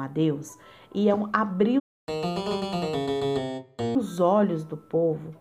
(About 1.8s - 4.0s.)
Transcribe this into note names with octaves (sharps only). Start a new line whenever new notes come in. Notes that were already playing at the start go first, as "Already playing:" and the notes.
D#3
F3
G3
G#3
G3
G3
F3
D#3
C#3
C#3
C#3
C3
A#2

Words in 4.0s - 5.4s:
os olhos do povo